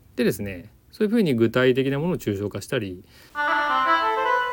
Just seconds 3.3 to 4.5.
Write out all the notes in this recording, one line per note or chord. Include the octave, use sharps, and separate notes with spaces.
D4
E4
D4
C4
E4
A4
C5
B4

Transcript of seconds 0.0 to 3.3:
でですねそういうふうに具体的なものを抽象化したり、